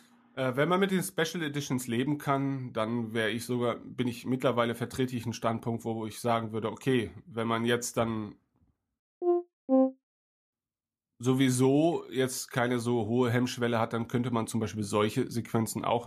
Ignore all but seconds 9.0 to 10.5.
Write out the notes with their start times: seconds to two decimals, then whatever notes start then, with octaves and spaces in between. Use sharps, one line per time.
9.22 F4
9.69 C4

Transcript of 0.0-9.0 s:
äh, wenn man mit den Special Editions leben kann, dann wäre ich sogar, bin ich mittlerweile vertrete ich einen Standpunkt, wo ich sagen würde, okay, wenn man jetzt dann